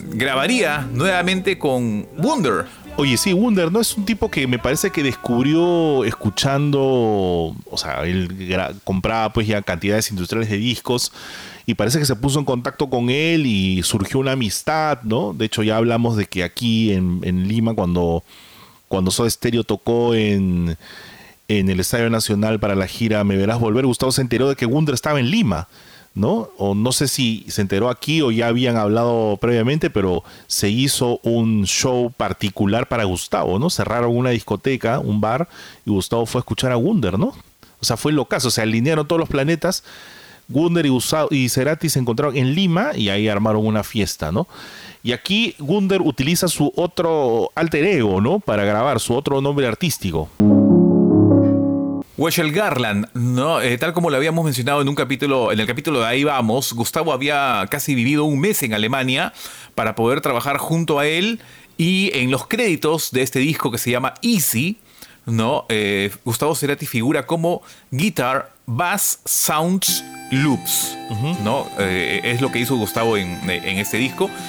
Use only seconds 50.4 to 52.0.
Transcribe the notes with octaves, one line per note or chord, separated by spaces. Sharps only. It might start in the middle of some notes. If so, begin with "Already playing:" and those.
Already playing: G#2 G#3
C#4
F3
G#3
G#2
C#4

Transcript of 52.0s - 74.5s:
Wechel Garland, ¿no? Eh, tal como lo habíamos mencionado en un capítulo, en el capítulo de Ahí Vamos, Gustavo había casi vivido un mes en Alemania para poder trabajar junto a él y en los créditos de este disco que se llama Easy, ¿no? Eh, Gustavo Cerati figura como Guitar Bass Sounds Loops, ¿no? Eh, es lo que hizo Gustavo en, en este disco,